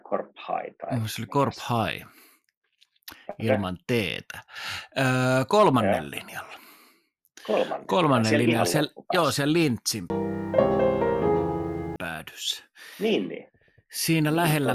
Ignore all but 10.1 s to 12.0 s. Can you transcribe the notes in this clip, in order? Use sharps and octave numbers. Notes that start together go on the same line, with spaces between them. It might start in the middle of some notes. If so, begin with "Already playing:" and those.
Already playing: G2 E3 A#4
C5
C#2 C3 E3 C#5
C5
A#4
F2 C#3 E3 G#4